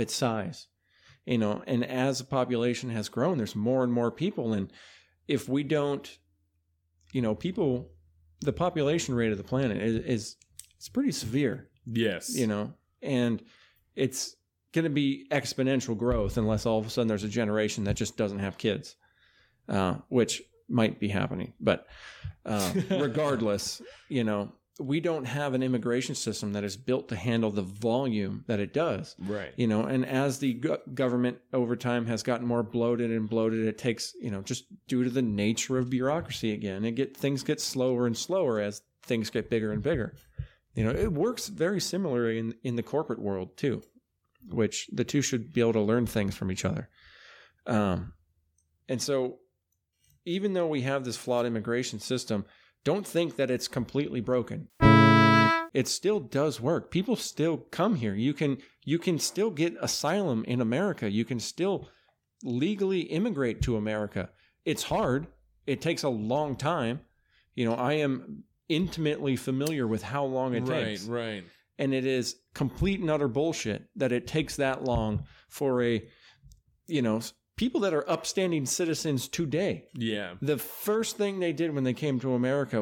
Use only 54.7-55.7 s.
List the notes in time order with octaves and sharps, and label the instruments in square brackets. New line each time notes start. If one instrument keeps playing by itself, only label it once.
[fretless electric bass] A2 C#3 [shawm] E4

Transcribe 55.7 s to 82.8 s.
It still does work. People still come here. You can you can still get asylum in America. You can still legally immigrate to America. It's hard. It takes a long time. You know, I am intimately familiar with how long it takes. Right. Right. And it is complete and utter bullshit that it takes that long for a you know, people that are upstanding citizens today Yeah. the first thing they did when they came to America